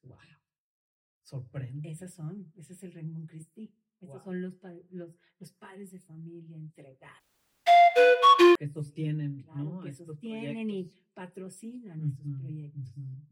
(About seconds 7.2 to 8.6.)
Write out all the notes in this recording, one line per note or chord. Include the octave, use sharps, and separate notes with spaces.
F5
B4
C#6
F4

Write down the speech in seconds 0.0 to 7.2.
Wow. Sorprende. Esas son, ese es el Reino Christi. Esos Wow. son los, los, los padres de familia entregados.